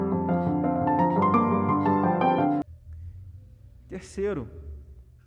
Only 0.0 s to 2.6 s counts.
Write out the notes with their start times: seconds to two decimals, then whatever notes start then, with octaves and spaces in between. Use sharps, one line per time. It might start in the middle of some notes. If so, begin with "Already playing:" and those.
Already playing: F2 D3 G3
0.12 F2
0.29 F3 F5
0.46 D3
0.64 C4 F5
0.76 F5
0.81 D3
0.87 A5
0.98 F3 A#5
1.10 A#5
1.16 G2
1.22 C6
1.34 A#3 D6
1.51 G2
1.69 D3 C6
1.86 G2 A5
2.03 F3 G5
2.21 C4 G5
2.38 D3 F5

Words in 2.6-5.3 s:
Terceiro,